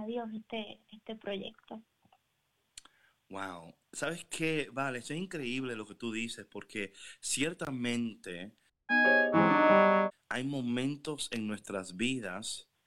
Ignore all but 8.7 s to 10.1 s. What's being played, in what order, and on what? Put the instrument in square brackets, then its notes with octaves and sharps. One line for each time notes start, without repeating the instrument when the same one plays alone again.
[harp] B3 D#4 [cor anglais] G#5
[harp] D#4 G4 G#4 [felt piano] C5 C#5
[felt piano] E3 G#3 C4 [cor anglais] F#3
[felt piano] D4 D#4 [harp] D5 D#5 C#6
[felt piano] G3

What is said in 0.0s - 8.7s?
a Dios, este, este proyecto. Wow, ¿sabes qué? Vale, es increíble lo que tú dices porque ciertamente